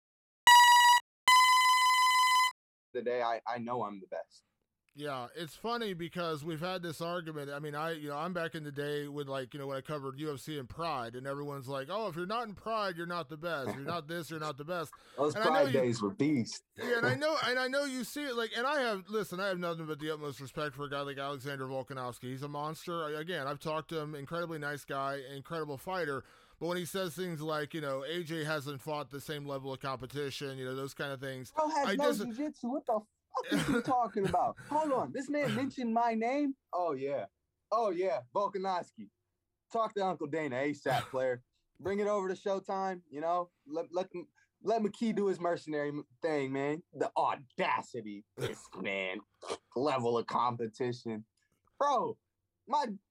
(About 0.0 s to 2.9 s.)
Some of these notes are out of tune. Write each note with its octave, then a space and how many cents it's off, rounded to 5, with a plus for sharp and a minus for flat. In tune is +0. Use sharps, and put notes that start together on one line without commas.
B5 -35
B5 +40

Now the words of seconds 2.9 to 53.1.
the day, I, I know I'm the best. Yeah, it's funny because we've had this argument. I mean, I you know I'm back in the day with like you know when I covered UFC and Pride, and everyone's like, "Oh, if you're not in Pride, you're not the best. If you're not this, you're not the best." Those and Pride days were beast. yeah, and I know, and I know you see it like, and I have listen, I have nothing but the utmost respect for a guy like Alexander Volkanovski. He's a monster. Again, I've talked to him, incredibly nice guy, incredible fighter. But when he says things like, you know, AJ hasn't fought the same level of competition, you know, those kind of things. Bro has I no just, jiu-jitsu. What the fuck is he talking about? Hold on. This man mentioned my name? Oh, yeah. Oh, yeah. Volkanovski. Talk to Uncle Dana ASAP, player. Bring it over to Showtime, you know? Let, let, let McKee do his mercenary thing, man. The audacity, this man, level of competition. Bro, my